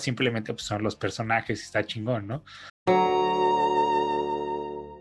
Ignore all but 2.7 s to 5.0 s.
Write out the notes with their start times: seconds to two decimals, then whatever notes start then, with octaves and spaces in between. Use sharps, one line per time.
2.87 D2 F#3 A#5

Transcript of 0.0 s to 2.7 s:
Simplemente pues, son los personajes y está chingón, ¿no?